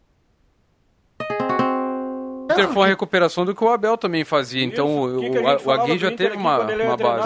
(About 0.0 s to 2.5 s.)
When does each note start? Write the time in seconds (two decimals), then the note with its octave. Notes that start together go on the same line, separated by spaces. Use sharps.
1.20 D#5
1.30 G#4
1.40 C4
1.49 F#4
1.59 C4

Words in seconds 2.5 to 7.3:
Inter foi uma recuperação do que o Abel também fazia. Então o, a o, gente o falava Agui do já Inter teve uma, uma base.